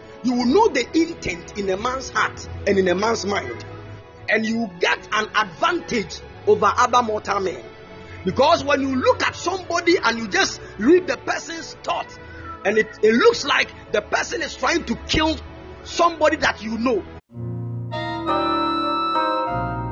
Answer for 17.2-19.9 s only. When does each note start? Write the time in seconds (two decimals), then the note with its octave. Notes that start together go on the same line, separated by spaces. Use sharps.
17.32 F2 A#2
17.93 D2 E4 D#5 F5 A#5
18.28 F#3 D4 D5 G5 E6
19.15 D#4 C5
19.46 A#1 C3 F5